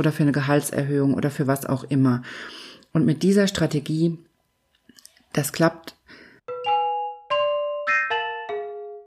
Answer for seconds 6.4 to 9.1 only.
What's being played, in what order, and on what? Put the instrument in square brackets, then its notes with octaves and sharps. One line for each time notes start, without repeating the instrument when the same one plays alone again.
[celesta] B4
B4 G#5 F7
D5 C6 F7
E6 G6 A6 A#6 C7 D#7
A#4 F5 A5 A6 E7 F#7
G#4 F5